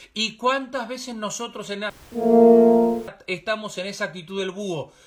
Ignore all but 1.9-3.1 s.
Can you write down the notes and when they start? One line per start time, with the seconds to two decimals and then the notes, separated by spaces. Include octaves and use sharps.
2.15 F3 A3 A#3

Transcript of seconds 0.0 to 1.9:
¿Y cuántas veces nosotros